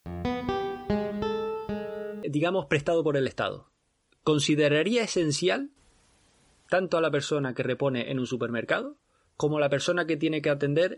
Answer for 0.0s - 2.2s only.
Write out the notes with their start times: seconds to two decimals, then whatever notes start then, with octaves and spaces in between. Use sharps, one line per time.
0.06 F2
0.25 B3
0.49 G4
0.90 G#3
1.22 A4
1.69 G#3